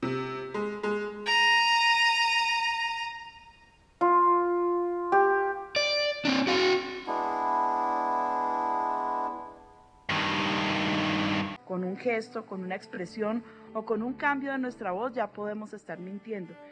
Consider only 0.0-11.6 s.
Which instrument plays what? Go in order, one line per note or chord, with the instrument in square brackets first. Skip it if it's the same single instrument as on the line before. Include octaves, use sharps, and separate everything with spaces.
[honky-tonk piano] C3
G#3
G#3
[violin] A#5 D#7
[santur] F4
G4
[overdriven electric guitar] D5
C4 D4
F#4 F5
[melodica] G#3 B3 D4 E4
[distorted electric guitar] G2 D#3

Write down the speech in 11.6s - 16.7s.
Con un gesto, con una expresión o con un cambio de nuestra voz ya podemos estar mintiendo.